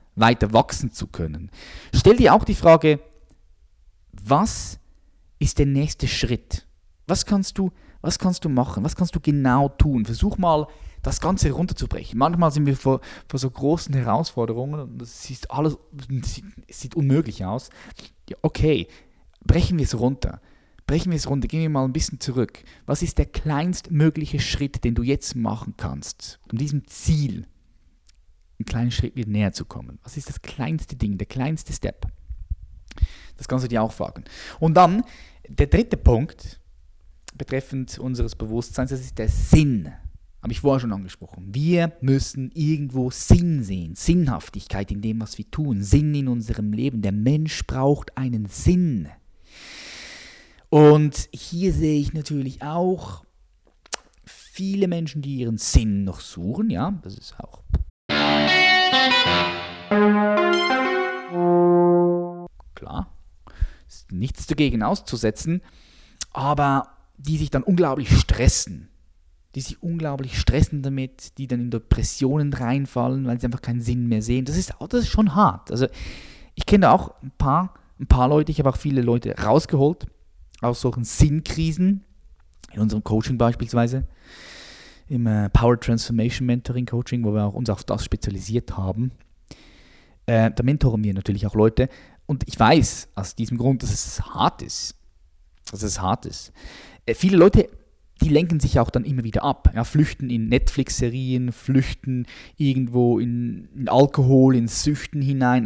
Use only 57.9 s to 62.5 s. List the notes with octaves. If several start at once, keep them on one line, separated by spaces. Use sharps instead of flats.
D2
F#4
C4
B4
F2
G#3
F4
C6
C4
F#4
F3